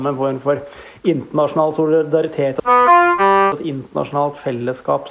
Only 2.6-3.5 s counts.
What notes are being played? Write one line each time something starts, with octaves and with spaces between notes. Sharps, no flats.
B3
F4
G3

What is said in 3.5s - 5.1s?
og et internasjonalt fellesskap